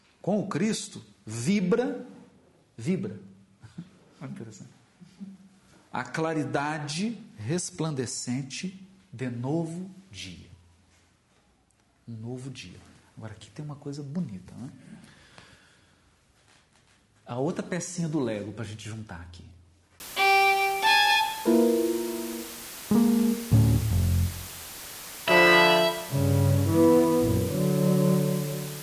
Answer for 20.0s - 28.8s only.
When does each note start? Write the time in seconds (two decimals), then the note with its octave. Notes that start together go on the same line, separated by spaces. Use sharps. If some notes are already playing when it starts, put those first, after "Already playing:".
20.16 G4
20.82 G#5 A5
21.45 A#3 E4 F4 A#4 B4
22.91 G#3 A#3
23.52 D2 A2 C#4
23.91 F1
25.28 D3 F3 E5 B5
26.11 G2 C#3
26.69 E3 B3
27.21 A#1 F#2
27.51 D3 F#3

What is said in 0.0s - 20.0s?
com o Cristo, vibra, vibra. Olha que interessante. A claridade resplandecente de novo dia. Um novo dia. Agora, aqui tem uma coisa bonita, né? A outra pecinha do Lego para a gente juntar aqui.